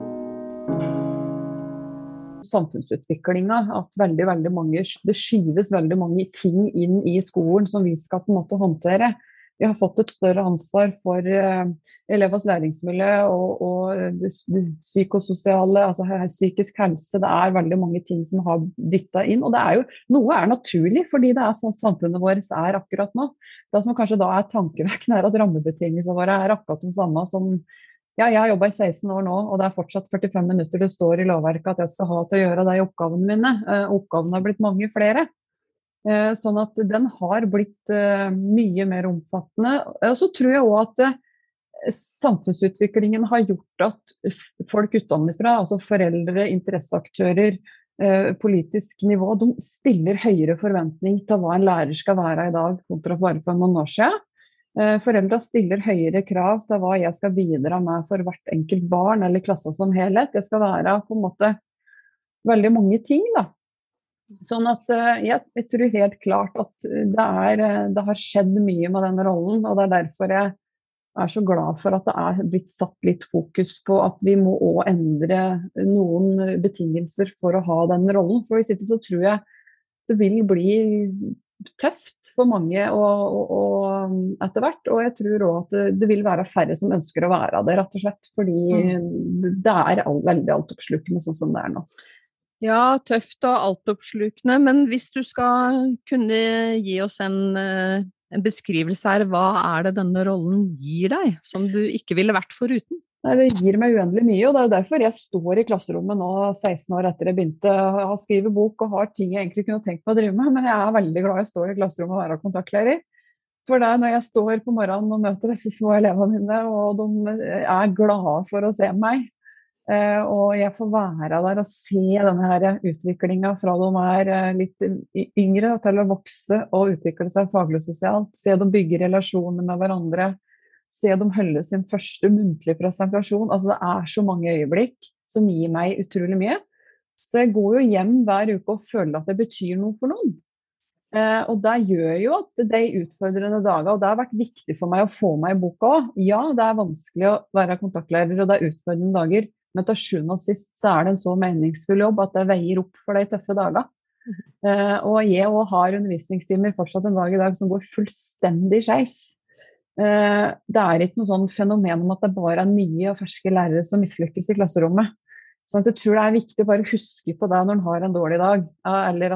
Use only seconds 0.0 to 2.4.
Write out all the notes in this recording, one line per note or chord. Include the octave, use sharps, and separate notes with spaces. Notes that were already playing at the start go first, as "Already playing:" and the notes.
Already playing: B2 G#3 D#4 A4
C#3 E3 G#3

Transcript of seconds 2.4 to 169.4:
samfunnsutviklinga. At veldig, veldig mange, det skyves veldig mange ting inn i skolen som vi skal på en måte håndtere. Vi har fått et større ansvar for uh, elevers læringsmiljø og, og det, det, psykososiale, altså psykisk helse. Det er veldig mange ting som har dytta inn. Og det er jo, noe er naturlig, fordi det er sånn samfunnet vårt er akkurat nå. Det som kanskje da er tankevekkende, er at rammebetingelsene våre er akkurat de samme som ja, jeg har jobba i 16 år nå, og det er fortsatt 45 minutter det står i lovverket at jeg skal ha til å gjøre de oppgavene mine. Uh, oppgavene har blitt mange flere. Eh, sånn at den har blitt eh, mye mer omfattende. Og så tror jeg òg at eh, samfunnsutviklingen har gjort at folk utenfra, altså foreldre, interesseaktører, politisk nivå, de stiller høyere forventning til hva en lærer skal være i dag, kontra bare for noen år siden. Foreldra stiller høyere krav til hva jeg skal bidra med for hvert enkelt barn eller klassen som helhet. Det skal være på en måte veldig mange ting. da. Sånn at eh, jeg, jeg, tror helt klart at det, er, eh, det har skjedd mye med den rollen, og det er derfor jeg er så glad for at det er blitt satt litt fokus på at vi må òg endre noen betingelser for å ha den rollen. For hvis ikke så tror jeg det vil bli tøft for mange etter hvert. Og jeg tror òg at det, det, vil være færre som ønsker å være det, rett og slett. Fordi mm. det er all, veldig altoppslukende sånn som det er nå. Ja, tøft og altoppslukende, men hvis du skal kunne gi oss en, eh, en, beskrivelse her, hva er det denne rollen gir deg, som du ikke ville vært foruten? Nei, Det gir meg uendelig mye, og det er derfor jeg står i klasserommet nå 16 år etter jeg begynte å skrive bok og har ting jeg egentlig kunne tenkt meg å drive med, men jeg er veldig glad jeg står i klasserommet og er kontaktlærer. For det er når jeg står på morgenen og møter disse små elevene mine, og de er glade for å se meg, Uh, og jeg får være der og se denne utviklinga fra de er uh, litt yngre til å vokse og utvikle seg faglig og sosialt. Se de bygge relasjoner med hverandre. Se dem holde sin første muntlige presentasjon. Altså, det er så mange øyeblikk som gir meg utrolig mye. Så jeg går jo hjem hver uke og føler at det betyr noe for noen. Eh, og det gjør jo at de utfordrende dager, og det har vært viktig for meg å få meg i boka òg. Ja, det er vanskelig å være kontaktlærer, og det er utfordrende dager. Men til sjuende og sist så er det en så meningsfull jobb at det veier opp for de tøffe dagene. Mm. Uh, og jeg òg har undervisningstimer fortsatt en dag i dag som går fullstendig skeis. Uh, det er ikke noe sånn fenomen om at det bare er nye og ferske lærere som mislykkes i klasserommet. Så jeg tror det er viktig å bare huske på det når en har en dårlig dag, eller